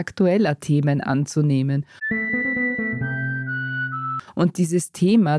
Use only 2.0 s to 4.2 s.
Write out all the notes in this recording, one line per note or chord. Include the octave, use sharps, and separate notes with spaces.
A6
A3 B6
B3
C4
B3
A3
B2
C3 G6
F#6
E6